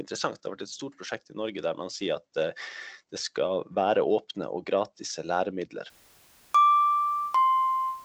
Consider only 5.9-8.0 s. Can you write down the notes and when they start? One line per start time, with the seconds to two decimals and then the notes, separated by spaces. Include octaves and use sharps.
6.54 D6
7.34 C6